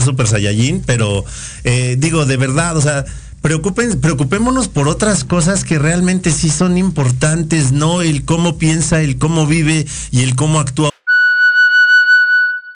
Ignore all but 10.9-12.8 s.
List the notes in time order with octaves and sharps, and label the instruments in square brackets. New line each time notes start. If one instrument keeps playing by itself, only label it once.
[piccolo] F#6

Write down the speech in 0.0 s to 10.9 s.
Super Saiyajin, pero eh, digo, de verdad, o sea, preocupen, preocupémonos por otras cosas que realmente sí son importantes, no el cómo piensa, el cómo vive y el cómo actúa